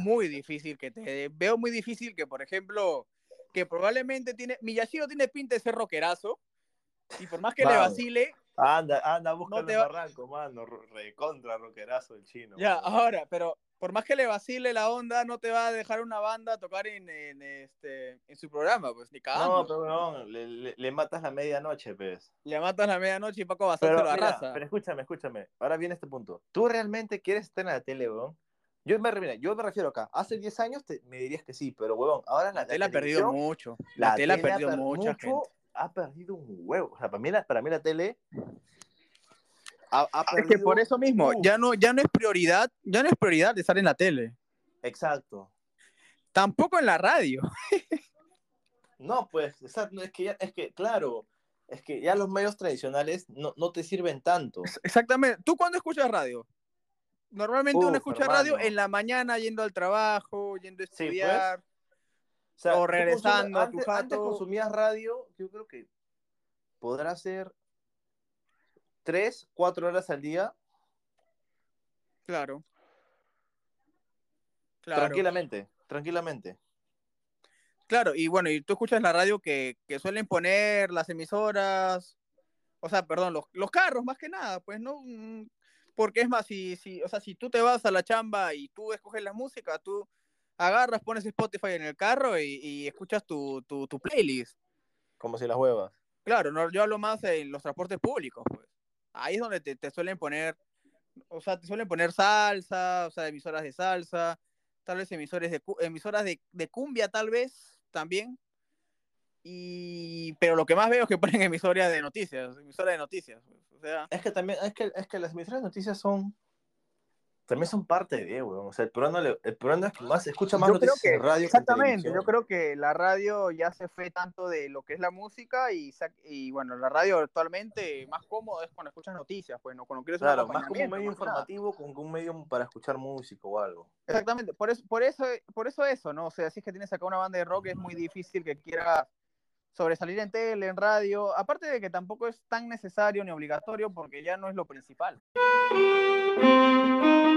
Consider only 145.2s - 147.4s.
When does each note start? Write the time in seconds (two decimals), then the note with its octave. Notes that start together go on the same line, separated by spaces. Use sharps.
145.38 B4
145.74 G4
146.40 C4
147.02 D#4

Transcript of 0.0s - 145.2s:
muy difícil que te, veo muy difícil que, por ejemplo, que probablemente tiene, Miyashiro tiene pinta de ser rockerazo y por más que le Vamos. vacile, Anda, anda, busca No el barranco, mano. Recontra rockerazo el chino. ya, ahora, pero por más que le vacile la onda, no te va a dejar una banda tocar en, en, este, en su programa, pues, ni cagando. No, pero no, le, le- le matas la medianoche, pues. Le matas la medianoche y Paco Basal se lo arrasa. pero escúchame, escúchame. Ahora viene este punto. ¿Tú realmente quieres estar en la tele, weón? Yo me, mira, yo me refiero acá. Hace 10 años te- me dirías que sí, pero, weón, ahora la, La tele ha perdido mucho. La, tele ha perdido per- mucha mucho, gente. Ha perdido un huevo. O sea, para mí la, para mí la tele ha, ha Es que por eso mismo, Uh. ya no, ya no es prioridad, ya no es prioridad de estar en la tele. Exacto. Tampoco en la radio. No, pues, exacto. Es que, ya, es que, claro, es que ya los medios tradicionales no, no te sirven tanto. Exactamente. ¿Tú cuándo escuchas radio? Normalmente uno escucha hermano. radio en la mañana yendo al trabajo, yendo a Sí, pues. estudiar. O, sea, O tú regresando a tu antes, antes consumías radio, yo creo que podrá ser tres, cuatro horas al día, Claro. Claro. tranquilamente, tranquilamente. Claro, y bueno, y tú escuchas la radio que, que suelen poner las emisoras, o sea, perdón, los, los carros más que nada, pues, ¿no? Mm, Porque es más, si, si, o sea, si tú te vas a la chamba y tú escoges la música, tú agarras, pones Spotify en el carro y, y escuchas tu, tu, tu playlist. Como si las huevas. Claro, no, yo hablo más en los transportes públicos, pues. Ahí es donde te, te suelen poner, o sea, te suelen poner salsa, o sea, emisoras de salsa, tal vez emisores de, emisoras de, de cumbia, tal vez, también. Y, pero lo que más veo es que ponen emisoras de noticias, emisoras de noticias. O sea, Es que también, es que, es que las emisoras de noticias son. También son parte de, weón. O sea, el peruano, le- el peruano es que más escucha más yo creo noticias que, en radio. en exactamente, yo creo que la radio ya se fue tanto de lo que es la música y, y bueno, la radio actualmente más cómodo es cuando escuchas noticias, pues, ¿no? Cuando quieres Claro, más como un medio nada. informativo con que un medio para escuchar música o algo. Exactamente, por eso, por eso, por eso eso, ¿no? O sea, si es que tienes acá una banda de rock, es muy difícil que quiera sobresalir en tele, en radio, aparte de que tampoco es tan necesario ni obligatorio porque ya no es lo principal.